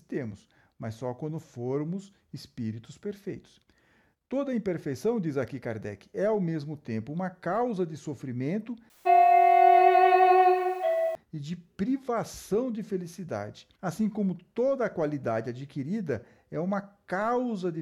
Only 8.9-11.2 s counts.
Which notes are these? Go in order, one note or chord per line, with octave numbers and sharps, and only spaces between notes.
F#4 F5
E5